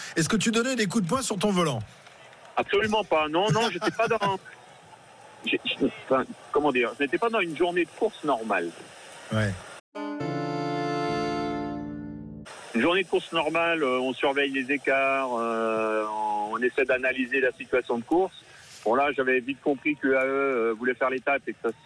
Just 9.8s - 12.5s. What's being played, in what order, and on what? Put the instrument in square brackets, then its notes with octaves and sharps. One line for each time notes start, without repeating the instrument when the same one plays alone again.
[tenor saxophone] G#3 [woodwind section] D4
[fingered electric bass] C#3 E3 [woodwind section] D4 [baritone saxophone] F4 [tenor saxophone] A4
[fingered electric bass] A1 D2